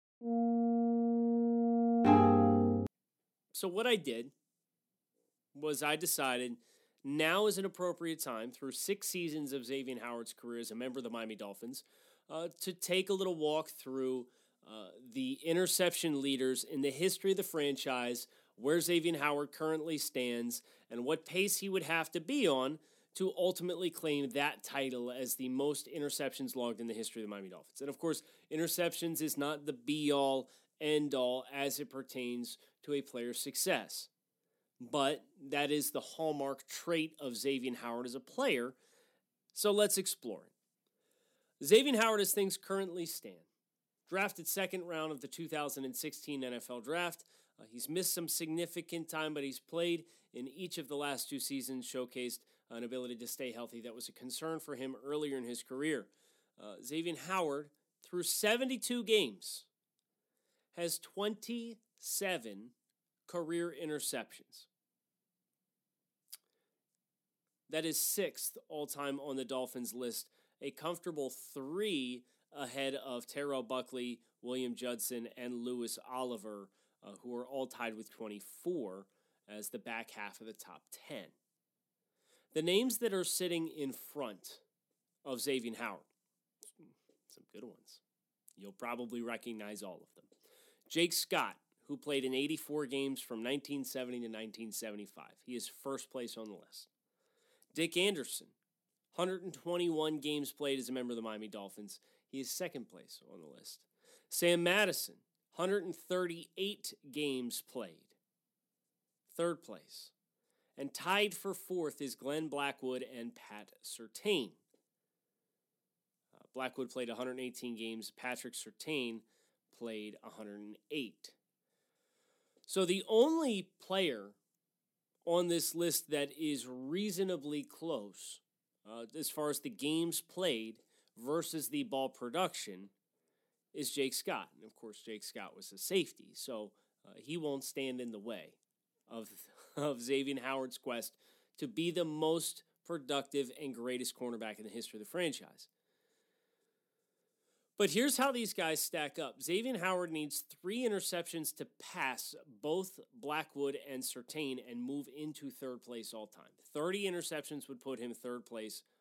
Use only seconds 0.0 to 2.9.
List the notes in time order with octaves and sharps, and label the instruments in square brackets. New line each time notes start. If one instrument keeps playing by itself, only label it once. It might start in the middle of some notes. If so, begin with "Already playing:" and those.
[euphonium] A#3
[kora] G2 C4 G#4